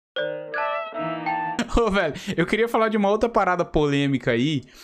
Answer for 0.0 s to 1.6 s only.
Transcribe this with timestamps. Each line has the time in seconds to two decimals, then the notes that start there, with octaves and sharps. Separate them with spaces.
0.16 D#3 C5 D5
0.54 D5 E5 A5 F#6 G#6
0.94 E3 A#3 D#4 E5
1.26 G5 A5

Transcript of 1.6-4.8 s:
Ô, velho, eu queria falar de uma outra parada polêmica aí,